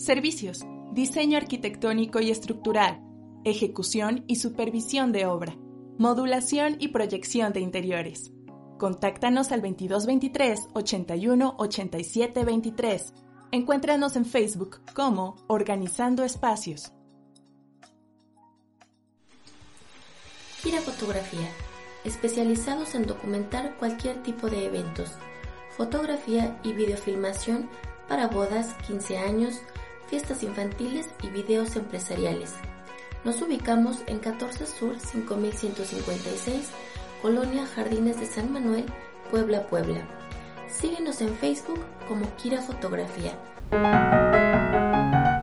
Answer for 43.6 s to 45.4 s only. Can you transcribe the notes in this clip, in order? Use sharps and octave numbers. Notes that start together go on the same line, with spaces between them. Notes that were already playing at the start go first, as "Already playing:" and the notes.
G#3
G#5
B1 F#5
B1 D#5
G#3 E5
B1 E5
G#3 F#5
C#3 G#5
D#2 F#5
F#5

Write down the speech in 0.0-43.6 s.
Servicios, diseño arquitectónico y estructural, ejecución y supervisión de obra, modulación y proyección de interiores. Contáctanos al 2223 81 87 23. Encuéntranos en Facebook como Organizando Espacios. Gira Fotografía, especializados en documentar cualquier tipo de eventos fotografía y videofilmación para bodas, 15 años, fiestas infantiles y videos empresariales. Nos ubicamos en 14 Sur 5156, Colonia Jardines de San Manuel, Puebla, Puebla. Síguenos en Facebook como Kira Fotografía